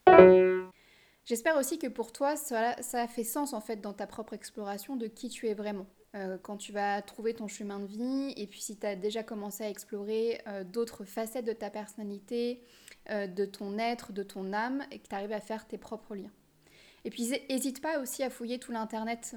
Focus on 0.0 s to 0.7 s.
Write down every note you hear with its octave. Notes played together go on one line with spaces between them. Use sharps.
F#4
E4
F#3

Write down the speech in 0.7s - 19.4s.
J'espère aussi que pour toi, ça, a fait sens en fait dans ta propre exploration de qui tu es vraiment. Euh, quand tu vas trouver ton chemin de vie et puis si tu as déjà commencé à explorer euh, d'autres facettes de ta personnalité, euh, de ton être, de ton âme et que tu arrives à faire tes propres liens. Et puis n'hésite pas aussi à fouiller tout l'internet.